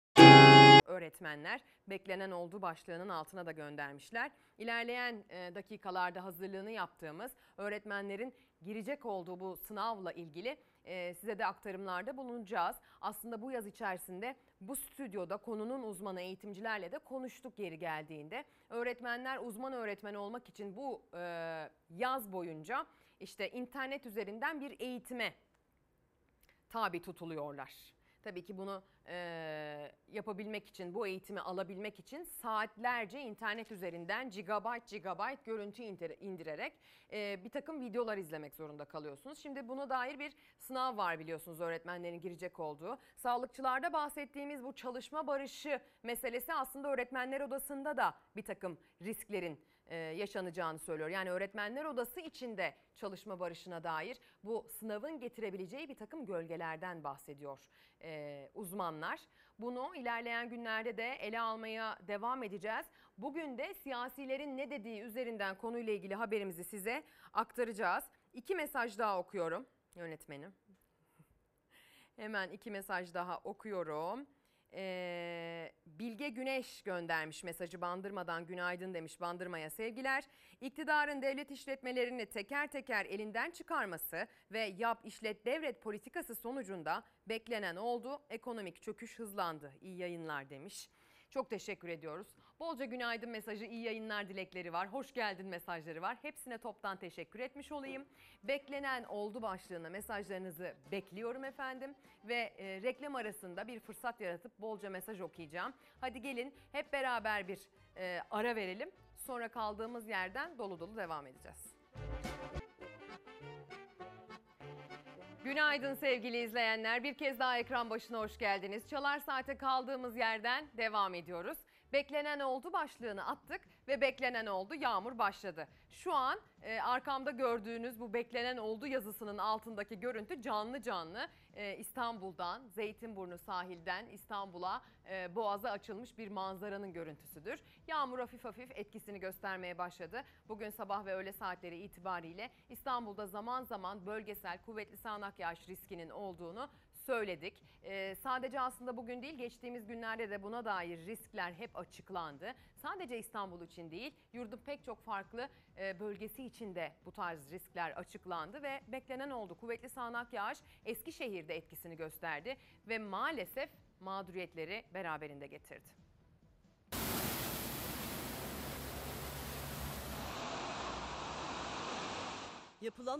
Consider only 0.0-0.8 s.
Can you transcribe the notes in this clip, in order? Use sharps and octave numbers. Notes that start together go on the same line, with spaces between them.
C#3 E3 G3 C4 G#4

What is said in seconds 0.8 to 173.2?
öğretmenler. Beklenen oldu başlığının altına da göndermişler. İlerleyen e, dakikalarda hazırlığını yaptığımız öğretmenlerin girecek olduğu bu sınavla ilgili e, size de aktarımlarda bulunacağız. Aslında bu yaz içerisinde bu stüdyoda konunun uzmanı eğitimcilerle de konuştuk geri geldiğinde. Öğretmenler uzman öğretmen olmak için bu e, yaz boyunca işte internet üzerinden bir eğitime tabi tutuluyorlar. Tabii ki bunu e, yapabilmek için, bu eğitimi alabilmek için saatlerce internet üzerinden gigabyte gigabyte görüntü indir- indirerek e, bir takım videolar izlemek zorunda kalıyorsunuz. Şimdi buna dair bir sınav var biliyorsunuz öğretmenlerin girecek olduğu. Sağlıkçılarda bahsettiğimiz bu çalışma barışı meselesi aslında öğretmenler odasında da bir takım risklerin yaşanacağını söylüyor. Yani öğretmenler odası içinde çalışma barışına dair bu sınavın getirebileceği bir takım gölgelerden bahsediyor e, uzmanlar. Bunu ilerleyen günlerde de ele almaya devam edeceğiz. Bugün de siyasilerin ne dediği üzerinden konuyla ilgili haberimizi size aktaracağız. İki mesaj daha okuyorum yönetmenim. Hemen iki mesaj daha okuyorum. Ee, Bilge Güneş göndermiş mesajı bandırmadan günaydın demiş bandırmaya sevgiler. İktidarın devlet işletmelerini teker teker elinden çıkarması ve yap işlet devret politikası sonucunda beklenen oldu. Ekonomik çöküş hızlandı. İyi yayınlar demiş. Çok teşekkür ediyoruz. Bolca günaydın mesajı, iyi yayınlar dilekleri var. Hoş geldin mesajları var. Hepsine toptan teşekkür etmiş olayım. Beklenen oldu başlığına mesajlarınızı bekliyorum efendim. Ve e, reklam arasında bir fırsat yaratıp bolca mesaj okuyacağım. Hadi gelin hep beraber bir e, ara verelim. Sonra kaldığımız yerden dolu dolu devam edeceğiz. Günaydın sevgili izleyenler. Bir kez daha ekran başına hoş geldiniz. Çalar Saate kaldığımız yerden devam ediyoruz. Beklenen oldu başlığını attık ve beklenen oldu yağmur başladı. Şu an e, arkamda gördüğünüz bu beklenen oldu yazısının altındaki görüntü canlı canlı e, İstanbul'dan Zeytinburnu sahilden İstanbul'a e, boğaza açılmış bir manzaranın görüntüsüdür. Yağmur hafif hafif etkisini göstermeye başladı. Bugün sabah ve öğle saatleri itibariyle İstanbul'da zaman zaman bölgesel kuvvetli sağanak yağış riskinin olduğunu söyledik. Ee, sadece aslında bugün değil geçtiğimiz günlerde de buna dair riskler hep açıklandı. Sadece İstanbul için değil yurdun pek çok farklı e, bölgesi için de bu tarz riskler açıklandı ve beklenen oldu. Kuvvetli sağanak yağış Eskişehir'de etkisini gösterdi ve maalesef mağduriyetleri beraberinde getirdi. Yapılan